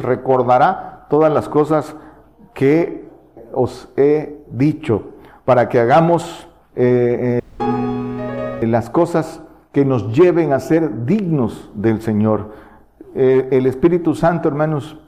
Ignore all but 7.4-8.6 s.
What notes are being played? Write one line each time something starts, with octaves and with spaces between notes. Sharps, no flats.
B2 G#3 B3 G#5
D#5
C#5
D#5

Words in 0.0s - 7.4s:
recordará todas las cosas que os he dicho, para que hagamos eh,